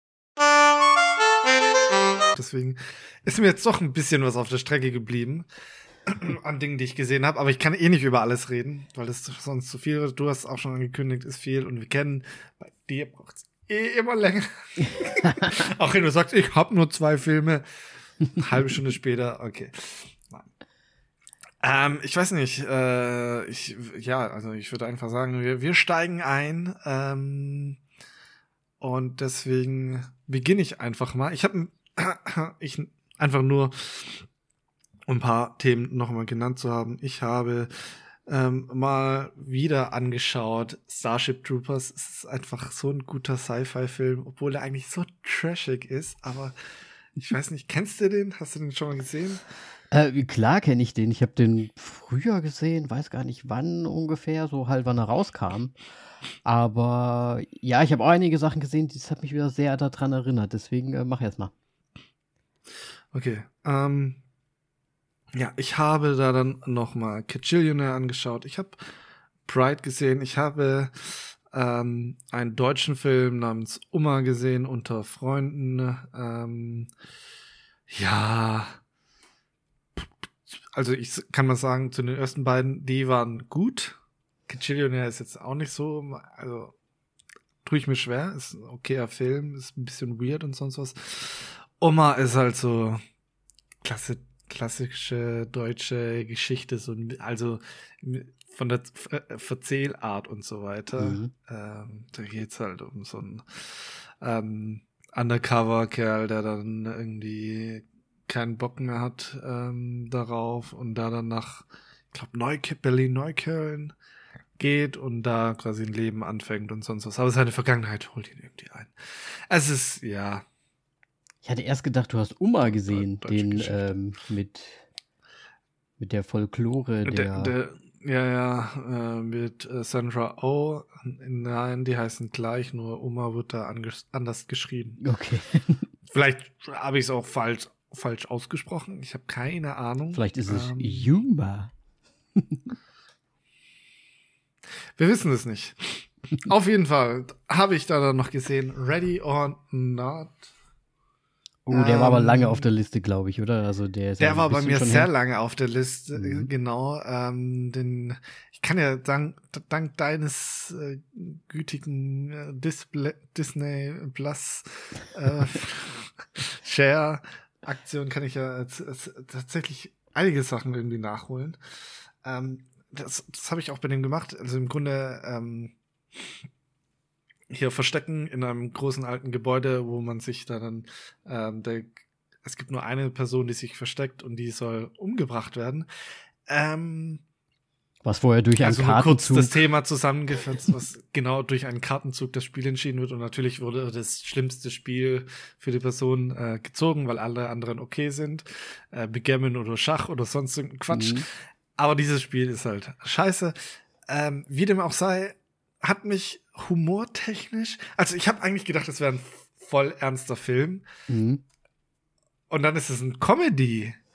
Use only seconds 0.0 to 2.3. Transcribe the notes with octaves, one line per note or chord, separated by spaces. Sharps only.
D4
C#6
F5
A4
C4
A4
C5
G3
D#5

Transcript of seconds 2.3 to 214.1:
Deswegen ist mir jetzt doch ein bisschen was auf der Strecke geblieben an Dingen, die ich gesehen habe. Aber ich kann eh nicht über alles reden, weil das sonst zu viel wird. Du hast auch schon angekündigt, ist viel. Und wir kennen, bei dir braucht es eh immer länger. auch wenn du sagst, ich habe nur zwei Filme. Eine halbe Stunde später, okay. Ähm, ich weiß nicht, äh, ich, ja, also ich würde einfach sagen, wir, wir steigen ein. Ähm, und deswegen beginne ich einfach mal. Ich habe ich einfach nur ein paar Themen noch mal genannt zu haben. Ich habe ähm, mal wieder angeschaut Starship Troopers. Es ist einfach so ein guter Sci-Fi-Film, obwohl er eigentlich so trashig ist. Aber ich weiß nicht, kennst du den? Hast du den schon mal gesehen? Äh, klar kenne ich den. Ich habe den früher gesehen, weiß gar nicht wann ungefähr, so halt wann er rauskam. Aber ja, ich habe auch einige Sachen gesehen, das hat mich wieder sehr daran erinnert. Deswegen äh, mach erst mal. Okay. Ähm, ja, ich habe da dann noch mal Kachillionaire angeschaut. Ich habe Pride gesehen. Ich habe ähm, einen deutschen Film namens Uma gesehen unter Freunden. Ähm, ja, also ich kann mal sagen, zu den ersten beiden, die waren gut. Kachillionaire ist jetzt auch nicht so, also tue ich mir schwer, ist ein okayer Film, ist ein bisschen weird und sonst was. Oma ist halt so klasse, klassische deutsche Geschichte, so, also von der Verzählart und so weiter. Mhm. Ähm, da geht's halt um so einen ähm, Undercover-Kerl, der dann irgendwie keinen Bock mehr hat ähm, darauf und da dann nach, ich glaube, Neukölln, Berlin-Neukölln geht und da quasi ein Leben anfängt und sonst was. Aber seine Vergangenheit holt ihn irgendwie ein. Es ist, ja. Ich hatte erst gedacht, du hast Uma gesehen, den ähm, mit, mit der Folklore der, der, der ja, ja, äh, mit äh, Sandra Oh. Nein, die heißen gleich, nur Uma wird da anders geschrieben. Okay. Vielleicht habe ich es auch falsch falsch ausgesprochen. Ich habe keine Ahnung. Vielleicht ist es ähm, Yuma. Wir wissen es nicht. Auf jeden Fall habe ich da dann noch gesehen, Ready or Not. Oh, der war aber lange auf der Liste, glaube ich, oder? Also der ist Der ja war bei mir sehr her. lange auf der Liste, Mhm. genau. Ähm, den, ich kann ja dank, dank deines äh, gütigen äh, Display, Disney Plus äh, Share Aktion kann ich ja tatsächlich einige Sachen irgendwie nachholen. Ähm, das das habe ich auch bei dem gemacht. Also im Grunde ähm, hier verstecken in einem großen alten Gebäude, wo man sich da dann ähm, der, es gibt nur eine Person, die sich versteckt und die soll umgebracht werden. Ähm, Was vorher durch einen also nur kurz Kartenzug. das Thema zusammengefasst, was genau durch einen Kartenzug das Spiel entschieden wird. Und natürlich wurde das schlimmste Spiel für die Person äh, gezogen, weil alle anderen okay sind. Äh, Begammon oder Schach oder sonst irgendein Quatsch. Mhm. Aber dieses Spiel ist halt scheiße. Ähm, wie dem auch sei, hat mich humortechnisch, also ich habe eigentlich gedacht, es wäre ein voll ernster Film. Mhm. Und dann ist es ein Comedy.